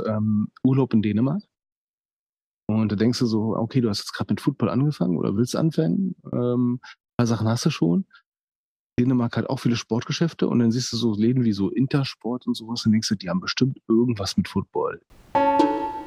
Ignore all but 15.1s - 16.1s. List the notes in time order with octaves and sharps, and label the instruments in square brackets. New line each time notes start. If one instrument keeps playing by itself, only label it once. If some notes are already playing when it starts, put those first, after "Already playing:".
[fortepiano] C#4 [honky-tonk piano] A5
[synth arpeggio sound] D4 D#4 A4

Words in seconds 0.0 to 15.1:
Ähm, Urlaub in Dänemark. Und da denkst du so, okay, du hast jetzt gerade mit Football angefangen oder willst anfangen. Ähm, ein paar Sachen hast du schon. Dänemark hat auch viele Sportgeschäfte und dann siehst du so Läden wie so Intersport und sowas und denkst du, die haben bestimmt irgendwas mit Football.